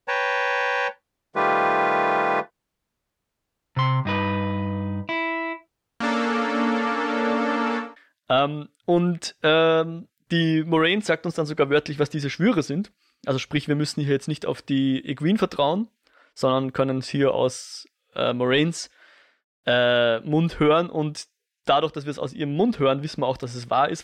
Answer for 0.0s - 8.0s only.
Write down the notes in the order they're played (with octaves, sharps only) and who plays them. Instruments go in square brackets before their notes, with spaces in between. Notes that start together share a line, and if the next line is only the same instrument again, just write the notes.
[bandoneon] B4 C#5 G5 A5 A#5
D#3 G3 A3 F4 G4 B4
[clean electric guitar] C3 C6
G2 D#4 B4
E4
[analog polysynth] A#3 C#4 D4 A4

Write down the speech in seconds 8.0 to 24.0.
Ähm, und ähm, die Moraine sagt uns dann sogar wörtlich, was diese Schwüre sind. Also sprich, wir müssen hier jetzt nicht auf die Equine vertrauen, sondern können es hier aus äh, Moraines äh, Mund hören und dadurch, dass wir es aus ihrem Mund hören, wissen wir auch, dass es wahr ist,